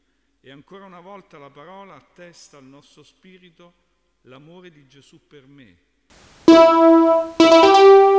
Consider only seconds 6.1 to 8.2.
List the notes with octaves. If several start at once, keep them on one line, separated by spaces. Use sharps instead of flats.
E4
E4
E4
G4
G4